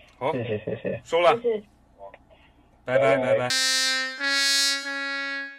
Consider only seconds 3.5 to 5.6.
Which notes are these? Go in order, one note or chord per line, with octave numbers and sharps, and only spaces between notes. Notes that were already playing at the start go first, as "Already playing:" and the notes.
Already playing: C4
C#4
C#4